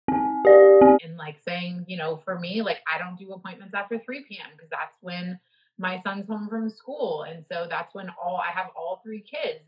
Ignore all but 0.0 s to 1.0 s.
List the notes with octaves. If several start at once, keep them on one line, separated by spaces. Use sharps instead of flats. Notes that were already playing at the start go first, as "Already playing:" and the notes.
C4
G4 D5
C4